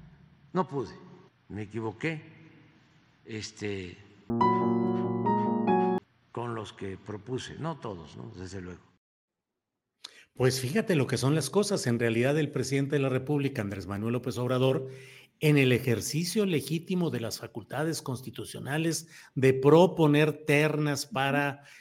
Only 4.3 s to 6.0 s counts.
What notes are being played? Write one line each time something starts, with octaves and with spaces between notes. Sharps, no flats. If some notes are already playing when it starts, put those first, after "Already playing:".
Already playing: A#2
F#3 B5
A#2
F#3
A#2
G#3 A#5
A#2
F#3 G#5